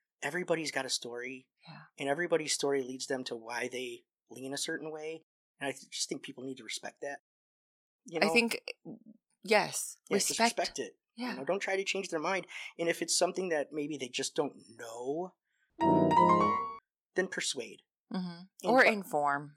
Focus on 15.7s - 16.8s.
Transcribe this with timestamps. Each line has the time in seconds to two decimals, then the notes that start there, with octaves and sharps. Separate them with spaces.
15.80 G2 D#3 F#3 B3 E4 A#5
16.11 A#5
16.16 G#2 F3 G#3 B5
16.29 C6
16.40 C#6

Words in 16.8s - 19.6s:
then persuade. hmm In Or inform.